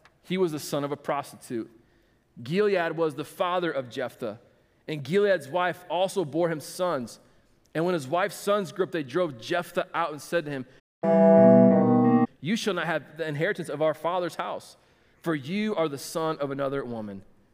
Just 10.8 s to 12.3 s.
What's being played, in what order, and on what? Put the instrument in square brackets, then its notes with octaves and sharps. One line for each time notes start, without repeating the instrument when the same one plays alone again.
[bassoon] E3 [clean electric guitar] G3
[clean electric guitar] B2
[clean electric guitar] B2 [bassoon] D#3
[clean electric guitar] A#3